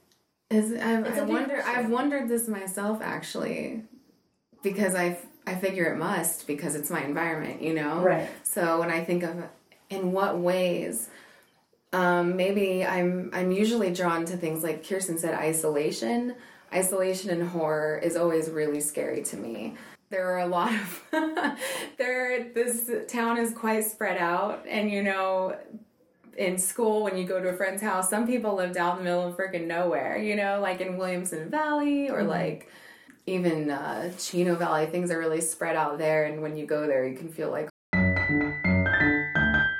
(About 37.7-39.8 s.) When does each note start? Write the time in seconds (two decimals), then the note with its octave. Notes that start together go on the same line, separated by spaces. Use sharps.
37.93 F#2 B6
38.16 B6
38.29 D3
38.41 B6
38.64 F#2 C7
38.86 G6
38.93 A6
39.00 D3 B6
39.35 D2 G6
39.54 G6